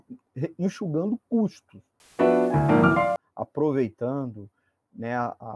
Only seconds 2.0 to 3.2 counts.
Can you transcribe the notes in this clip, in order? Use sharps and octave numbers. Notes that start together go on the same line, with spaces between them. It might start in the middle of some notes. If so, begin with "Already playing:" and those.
F3 B3 D4 F#4 B4 E5
D2 E4 G#5
A#1 G#2 F3 A#3
D1 E3 D6 F6
D5 F5 C6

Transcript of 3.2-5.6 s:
aproveitando né, a,